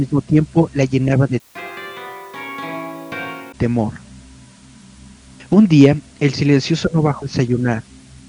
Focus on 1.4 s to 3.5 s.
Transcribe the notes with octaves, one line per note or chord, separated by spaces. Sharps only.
F4 G4 G#4 C5
D5
B3
C#4 A#4 C#5
E3 C#4
A#3 C#4 F4 F#4 A#4 C5